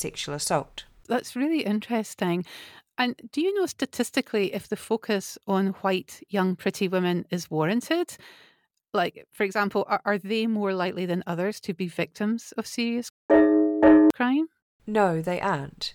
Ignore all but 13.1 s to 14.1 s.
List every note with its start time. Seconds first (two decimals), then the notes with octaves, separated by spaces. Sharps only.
13.30 D#4 G#4 C#5 E5
13.83 D#4 G#4 C#5 E5